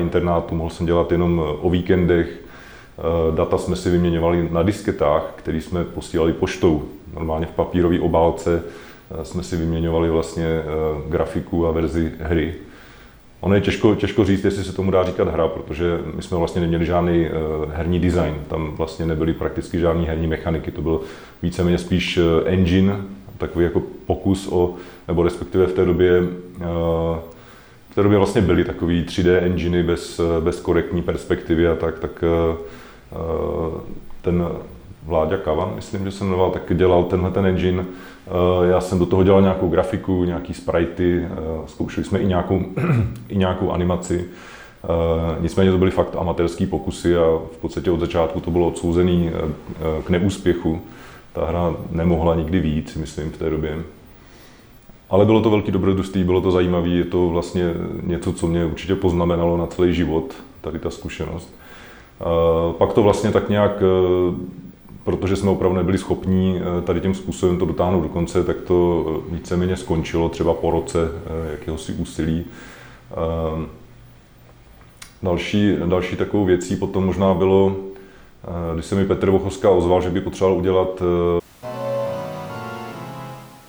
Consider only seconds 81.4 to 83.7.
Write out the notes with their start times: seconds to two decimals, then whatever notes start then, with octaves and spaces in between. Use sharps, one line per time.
81.63 B2 F#3 A3 C4 D#5
81.74 C#5
81.85 C#5
81.96 E5
82.06 G2 D#3 F#3 B3 D#5
82.49 A#2 F#3 A3 C#4 F4
82.91 C3 E3 G#3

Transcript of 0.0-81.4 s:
internátu, mohl jsem dělat jenom o víkendech, data jsme si vyměňovali na disketách, které jsme posílali poštou, normálně v papírové obálce, Eh, jsme si vyměňovali vlastně eh, grafiku a verzi hry. Ono je těžko, těžko říct, jestli se tomu dá říkat hra, protože my jsme vlastně neměli žádný eh, herní design, tam vlastně nebyly prakticky žádný herní mechaniky, to byl víceméně spíš engine, takový jako pokus o, nebo respektive v té době v té době vlastně byly takový 3D enginy bez, bez korektní perspektivy a tak, tak ten Vláďa Kavan, myslím, že se jmenoval, tak dělal tenhle ten engine. Eh, já jsem do toho dělal nějakou grafiku, nějaký sprite, eh, zkoušeli jsme i nějakou, i nějakou animaci. Eh, nicméně to byly fakt amatérský pokusy a v podstatě od začátku to bylo odsouzený k neúspěchu. Ta hra nemohla nikdy víc, myslím, v té době. Ale bylo to velký dobrodružství, bylo to zajímavé, je to vlastně něco, co mě určitě poznamenalo na celý život, tady ta zkušenost. Pak to vlastně tak nějak protože jsme opravdu nebyli schopní eh, tady tím způsobem to dotáhnout do konce, tak to eh, víceméně skončilo třeba po roce eh, jakéhosi úsilí. Další, další takovou věcí potom možná bylo, když se mi Petr Vochovská ozval, že by potřeboval udělat